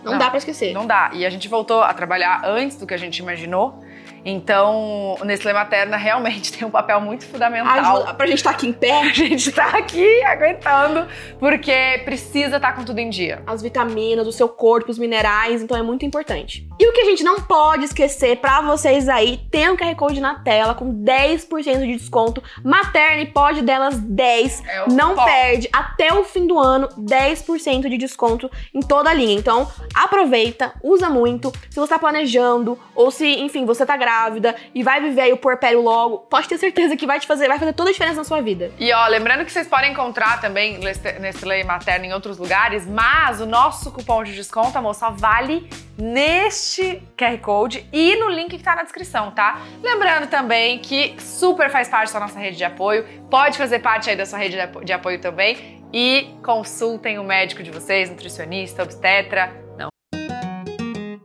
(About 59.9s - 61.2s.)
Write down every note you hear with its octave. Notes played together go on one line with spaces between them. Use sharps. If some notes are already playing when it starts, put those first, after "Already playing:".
D#4
B3
F#3
G#4
A#3
G#3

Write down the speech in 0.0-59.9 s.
Não, não dá para esquecer. Não dá. E a gente voltou a trabalhar antes do que a gente imaginou. Então, o Nestlé Materna realmente tem um papel muito fundamental. Ajuda, pra gente estar tá aqui em pé. A gente tá aqui aguentando, porque precisa estar tá com tudo em dia. As vitaminas, o seu corpo, os minerais, então é muito importante. E o que a gente não pode esquecer pra vocês aí, tem um QR Code na tela com 10% de desconto. Materna e pode delas 10. É não perde até o fim do ano 10% de desconto em toda a linha. Então, aproveita, usa muito. Se você tá planejando ou se, enfim, você tá grávida grávida e vai viver aí o puerpério logo, pode ter certeza que vai te fazer, vai fazer toda a diferença na sua vida. E ó, lembrando que vocês podem encontrar também Nestlé Materna em outros lugares, mas o nosso cupom de desconto, amor, só vale neste QR Code e no link que tá na descrição, tá? Lembrando também que super faz parte da nossa rede de apoio, pode fazer parte aí da sua rede de apoio também e consultem o médico de vocês, nutricionista, obstetra, não